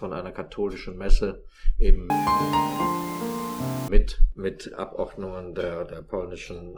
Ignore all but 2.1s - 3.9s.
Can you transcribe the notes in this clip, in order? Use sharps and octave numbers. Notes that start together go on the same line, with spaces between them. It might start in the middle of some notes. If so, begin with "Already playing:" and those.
Already playing: D3 G#3 G5 G#5
C6
D3
A#5
F3 C6
A#3
C3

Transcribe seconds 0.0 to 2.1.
von einer katholischen Messe, eben